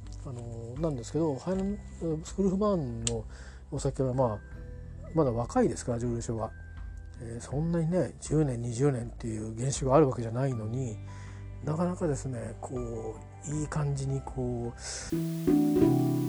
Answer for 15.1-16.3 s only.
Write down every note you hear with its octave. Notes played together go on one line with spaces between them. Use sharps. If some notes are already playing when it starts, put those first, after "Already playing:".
E3 E4
A3 C4 D4 F#4
F#4
C3 E4 G4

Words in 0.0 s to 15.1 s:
あのなんですけどハイランドスクルフマンのお酒はまあまだ若いですから蒸留所は、えー、そんなにね10年20年っていう原酒があるわけじゃないのに なかなかですねこういい感じにこう